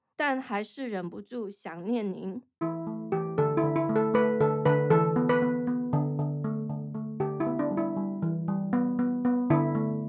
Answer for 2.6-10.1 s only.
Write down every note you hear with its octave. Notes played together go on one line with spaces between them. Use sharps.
E3 E4
A3
E3 G4
D3 A4
E4
D3
E4
A3
A4
A3 B4
D3 A4
D3 B4
E3 A4
B3
B4
B3
B3
D3
D3
A3
D3
A3
D3 G4
E4
B3
D4
G3
E4
G3
E3
G3
B3
B3
B3
D3 E4
A3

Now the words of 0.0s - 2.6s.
但还是忍不住想念您，